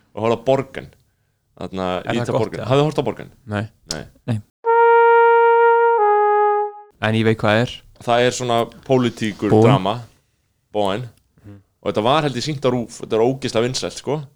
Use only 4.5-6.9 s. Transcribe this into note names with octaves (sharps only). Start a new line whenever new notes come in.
A#4
G#4